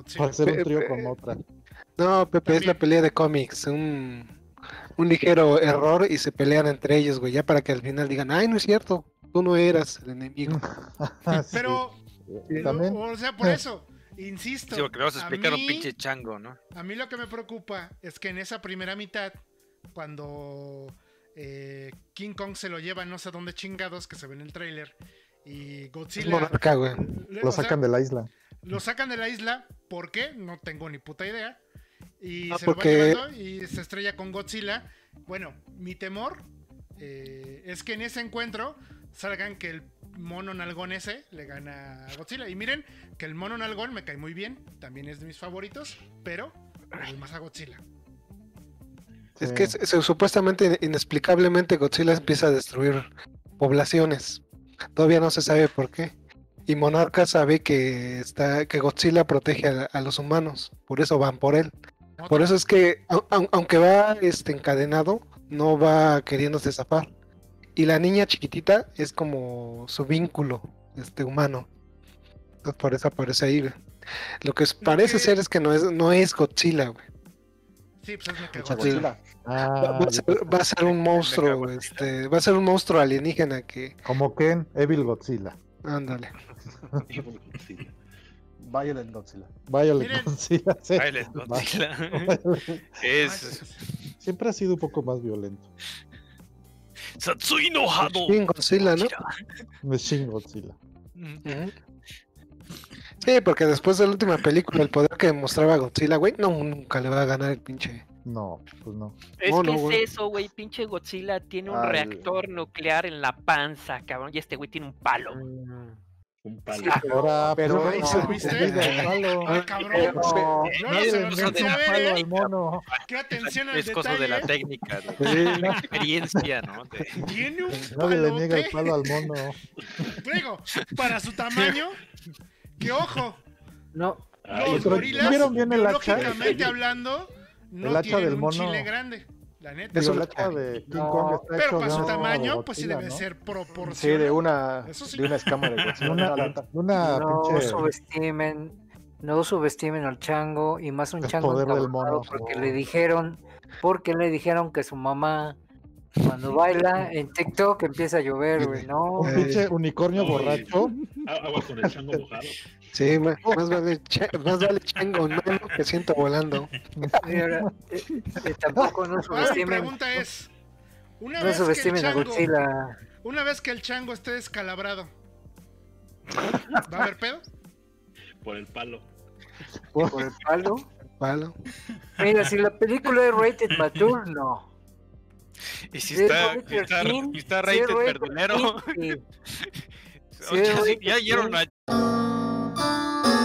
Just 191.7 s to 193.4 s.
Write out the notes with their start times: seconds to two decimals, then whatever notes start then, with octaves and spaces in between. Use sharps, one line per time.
191.88 A1 A#3
192.76 D4 E4 D6
193.24 A#3 B3 F#4 G#4 A4 C#5